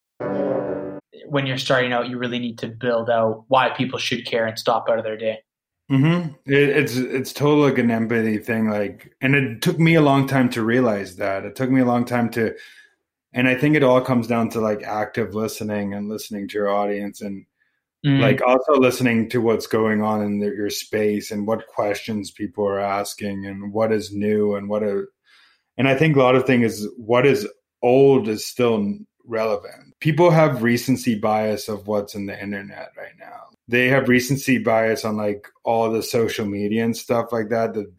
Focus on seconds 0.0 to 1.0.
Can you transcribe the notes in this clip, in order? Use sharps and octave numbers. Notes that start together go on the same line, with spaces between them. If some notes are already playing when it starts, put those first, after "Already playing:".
B2 D3 G3 B3 D4
C#3
C3
B2
F#2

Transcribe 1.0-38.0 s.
when you're starting out, you really need to build out why people should care and stop out of their day. Hmm It, it's it's total like an empathy thing. Like, and it took me a long time to realize that. It took me a long time to, and I think it all comes down to like active listening and listening to your audience and Mm. like also listening to what's going on in the, your space and what questions people are asking and what is new and what are and i think a lot of thing is what is old is still relevant people have recency bias of what's in the internet right now they have recency bias on like all the social media and stuff like that that